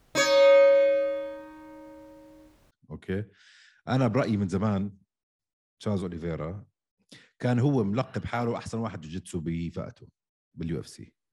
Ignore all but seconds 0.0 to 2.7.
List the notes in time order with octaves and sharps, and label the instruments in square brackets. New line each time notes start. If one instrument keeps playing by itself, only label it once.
[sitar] D#4 C#5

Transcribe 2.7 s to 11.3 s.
okay؟ أنا برأيي من زمان تشارلز أوليفيرا كان هو ملقب حاله أحسن واحد جوجيتسو بفئته بال UFC.